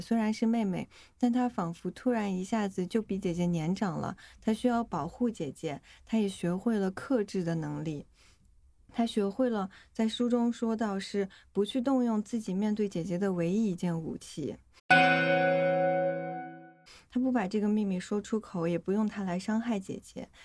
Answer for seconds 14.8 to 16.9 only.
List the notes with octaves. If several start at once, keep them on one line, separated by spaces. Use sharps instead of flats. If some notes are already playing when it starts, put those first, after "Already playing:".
E3 C4 C#5 F#5 F#6 D#7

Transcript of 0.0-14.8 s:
虽然是妹妹，但她仿佛突然一下子就比姐姐年长了。她需要保护姐姐，她也学会了克制的能力。她学会了在书中说到是不去动用自己面对姐姐的唯一一件武器。